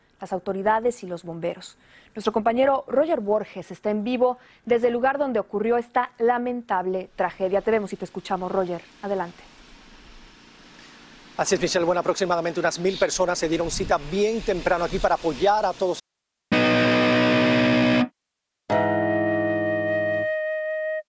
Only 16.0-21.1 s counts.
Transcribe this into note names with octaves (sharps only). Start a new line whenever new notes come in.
B3 D#4
G#2 E3 D#5